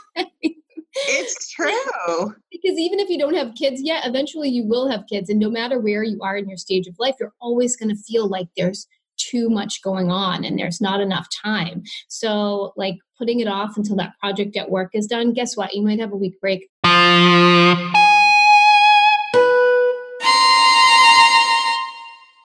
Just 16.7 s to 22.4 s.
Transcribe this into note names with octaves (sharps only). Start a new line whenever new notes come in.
F3
G#5
B4
A#5 C6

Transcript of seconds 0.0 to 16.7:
time. It's true. because even if you don't have kids yet, eventually you will have kids. And no matter where you are in your stage of life, you're always going to feel like there's too much going on and there's not enough time. So, like putting it off until that project at work is done, guess what? You might have a week break.